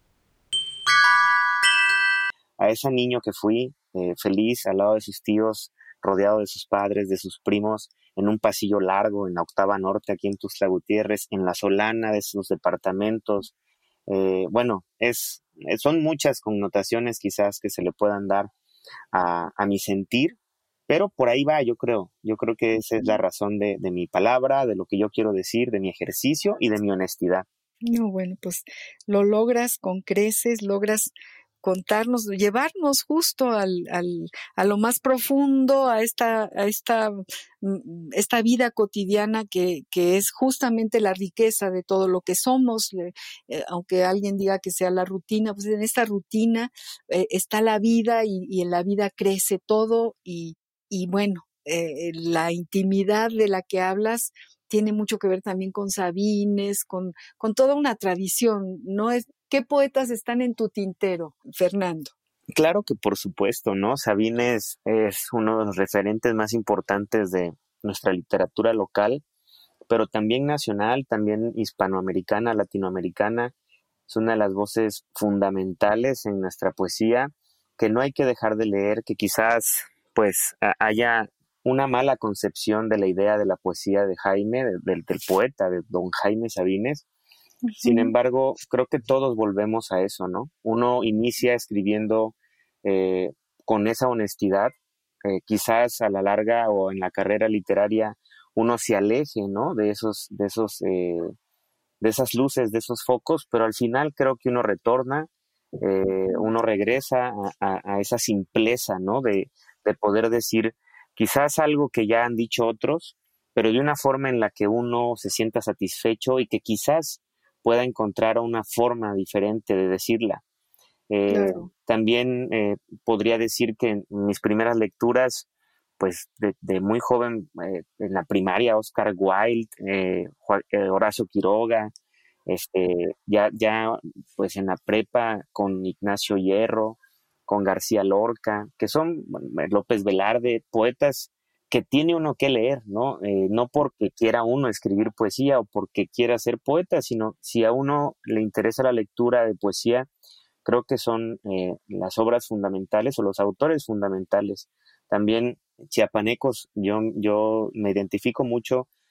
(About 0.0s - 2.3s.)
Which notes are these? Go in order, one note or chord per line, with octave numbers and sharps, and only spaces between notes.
G7
D6 F#6 G#6 B6 C#7
B5
G6 B6 E7 F#7 G7
G6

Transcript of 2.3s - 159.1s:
a ese niño que fui, eh, feliz al lado de sus tíos, rodeado de sus padres, de sus primos, en un pasillo largo en la octava norte, aquí en Tuxtla Gutiérrez, en la solana de sus departamentos. Eh, bueno, es, son muchas connotaciones quizás que se le puedan dar a, a, mi sentir, pero por ahí va, yo creo. Yo creo que esa es la razón de, de mi palabra, de lo que yo quiero decir, de mi ejercicio y de mi honestidad. No, bueno, pues lo logras con creces, logras contarnos, llevarnos justo al, al, a lo más profundo, a esta, a esta, mm, esta vida cotidiana que, que es justamente la riqueza de todo lo que somos, eh, aunque alguien diga que sea la rutina, pues en esta rutina eh, está la vida y, en la vida crece todo y, y bueno, eh, la intimidad de la que hablas tiene mucho que ver también con Sabines, con, con toda una tradición, no es, ¿Qué poetas están en tu tintero, Fernando? Claro que por supuesto, ¿no? Sabines es uno de los referentes más importantes de nuestra literatura local, pero también nacional, también hispanoamericana, latinoamericana. Es una de las voces fundamentales en nuestra poesía que no hay que dejar de leer, que quizás pues haya una mala concepción de la idea de la poesía de Jaime, del, del poeta, de don Jaime Sabines, sin embargo, creo que todos volvemos a eso, ¿no? Uno inicia escribiendo eh, con esa honestidad, eh, quizás a la larga o en la carrera literaria uno se aleje, ¿no? De esos, de esos, eh, de esas luces, de esos focos, pero al final creo que uno retorna, uno regresa a, a, esa simpleza, ¿no? De, de poder decir quizás algo que ya han dicho otros, pero de una forma en la que uno se sienta satisfecho y que quizás pueda encontrar una forma diferente de decirla. Eh, también eh, podría decir que en mis primeras lecturas, pues de, muy joven, eh, en la primaria, Oscar Wilde, Horacio Quiroga, este, ya, ya pues en la prepa con Ignacio Hierro, con García Lorca, que son López Velarde, poetas que tiene uno que leer, ¿no? Eh, no porque quiera uno escribir poesía o porque quiera ser poeta, sino si a uno le interesa la lectura de poesía, creo que son eh, las obras fundamentales o los autores fundamentales. También chiapanecos, yo, yo me identifico mucho